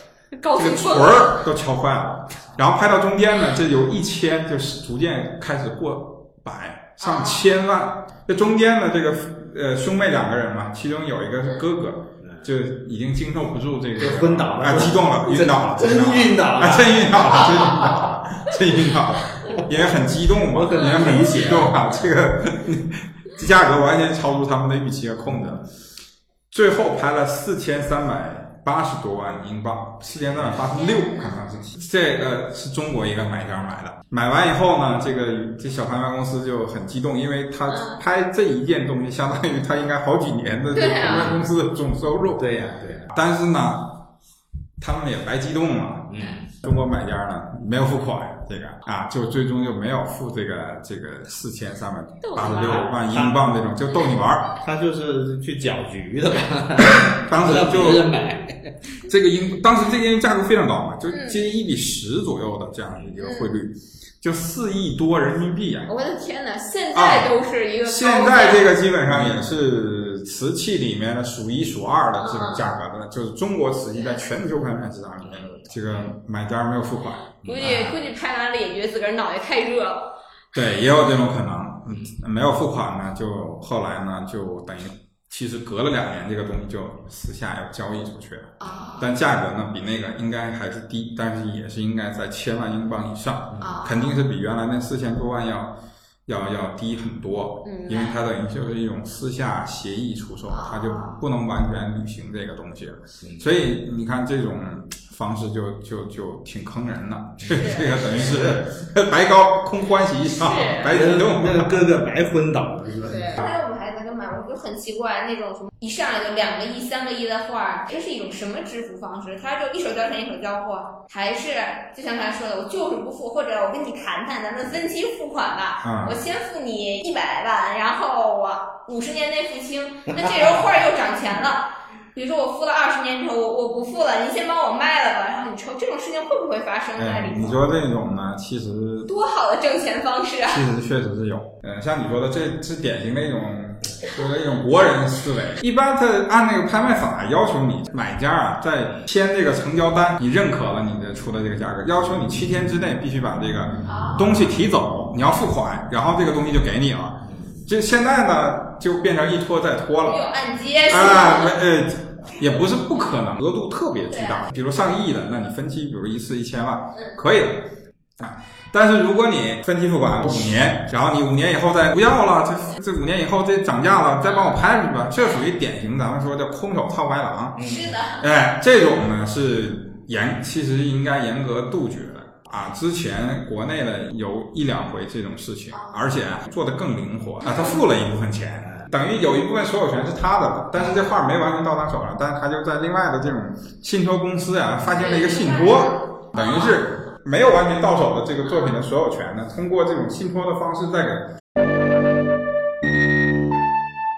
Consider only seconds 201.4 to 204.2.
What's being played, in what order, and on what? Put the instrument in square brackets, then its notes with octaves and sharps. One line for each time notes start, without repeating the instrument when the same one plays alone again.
[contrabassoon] G1 [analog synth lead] D5
[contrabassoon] D2 [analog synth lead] A#6
[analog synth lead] A5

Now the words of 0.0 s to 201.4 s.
这个锤。儿都敲坏了，然后拍到中间呢，这由一千就是逐渐开始过百上千万。这中间呢，这个呃兄妹两个人嘛，其中有一个是哥哥。就已经经受不住这个就昏倒了啊，激动了，晕倒了，真晕倒了。啊，真晕倒了，真晕倒了，真晕倒了，因为很激动嘛，我很因为很激动啊，这个价格完全超出他们的预期和控制了。最后拍了四千三百八十多万英镑，四千三百八十六，看看是这个是中国一个买家买的。买完以后呢，这个这小拍卖公司就很激动，因为他嗯拍这一件东西，相当于他应该好几年的这个拍卖公司的总收入。对呀对呀，但是呢，他们也白激动了。嗯，中国买家呢没有付款，这个啊，就最终就没有付这个这个四千三百八十六万英镑这种，就逗你玩儿。他就是去搅局的吧，当时就买，这个英，当时这个英价格非常高嘛，就接近一比十左右的这样一个汇率，就四亿多人民币啊。我的天哪，现在都是一个现在这个基本上也是瓷器里面的数一数二的这种价格的，就是中国瓷器在全球拍卖市场里面，这个买家没有付款，估计估计拍完了也觉得自个儿脑袋太热了。对，也有这种可能。嗯，没有付款呢，就后来呢，就等于其实隔了两年，这个东西就私下要交易出去了。啊但价格呢，比那个应该还是低，但是也是应该在千万英镑以上，啊肯定是比原来那四千多万要要要低很多。嗯因为它等于就是一种私下协议出售，它就不能完全履行这个东西了。所以你看这种方式就就就挺坑人的，这这个等于是白高空欢喜一场，是白激动。那个哥哥白昏倒了是吧？我就很奇怪，那种什么一上来就两个亿、三个亿的画，这是一种什么支付方式？他就一手交钱一手交货，还是就像他说的，我就是不付，或者我跟你谈谈，咱们分期付款吧，嗯我先付你一百万，然后我五十年内付清， 那这时候画又涨钱了。比如说我付了二十年之后，我我不付了，你先帮我卖了吧，这种事情会不会发生在哎，里头？你说这种呢，其实多好的挣钱方式啊！其实确实是有，嗯，像你说的，这是典型的一种，就是一种国人思维。一般他按那个拍卖法要求你买家啊，在签这个成交单，你认可了你的出的这个价格，要求你七天之内必须把这个东西提走，你要付款，然后这个东西就给你了。这现在呢，就变成一拖再拖了。有按揭是啊，吧？没呃，也不是不可能，额度特别巨大，比如上亿的，那你分期，比如一次一千万，可以的啊。但是如果你分期付款五年，然后你五年以后再不要了，这这五年以后这涨价了，再帮我拍出去吧，这属于典型咱们说叫空手套白狼。是的，哎，这种呢是严，其实应该严格杜绝的啊。之前国内的有一两回这种事情，而且做的更灵活啊，他付了一部分钱。等于有一部分所有权是他的了，但是这画没完全到他手上，但是他就在另外的这种信托公司啊发行了一个信托，等于是没有完全到手的这个作品的所有权呢，通过这种信托的方式再给